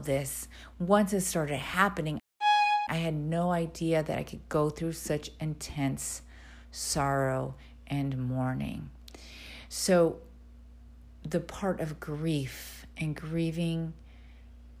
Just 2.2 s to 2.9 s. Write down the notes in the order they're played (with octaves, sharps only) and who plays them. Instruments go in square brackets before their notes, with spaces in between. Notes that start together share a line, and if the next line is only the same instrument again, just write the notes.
[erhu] G#5